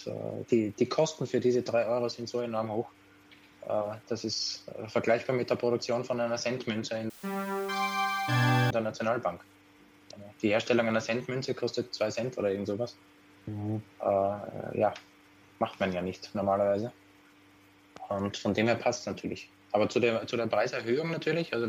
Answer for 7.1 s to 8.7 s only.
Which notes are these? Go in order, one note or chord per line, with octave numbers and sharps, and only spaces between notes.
G3
G5 C6 D6
B2 D4 G5 A5 G#6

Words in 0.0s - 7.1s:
äh, die, die Kosten für diese drei Euro sind so enorm hoch. Äh, das ist äh, vergleichbar mit der Produktion von einer Centmünze in